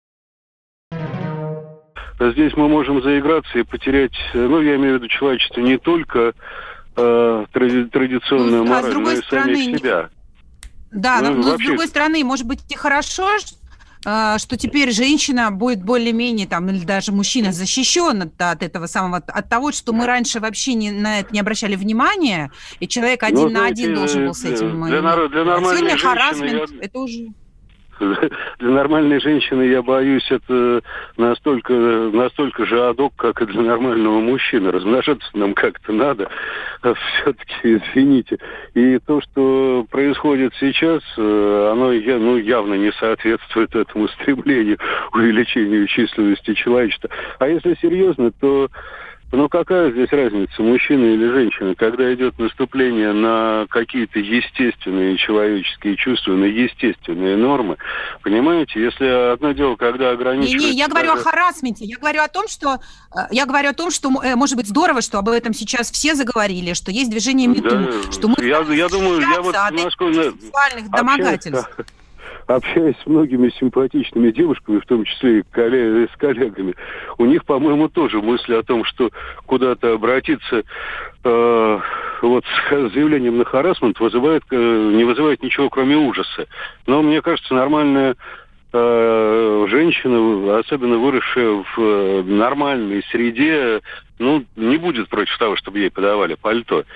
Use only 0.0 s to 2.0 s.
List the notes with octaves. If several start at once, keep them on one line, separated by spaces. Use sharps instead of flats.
E3
D#3
C3
F#3
D#3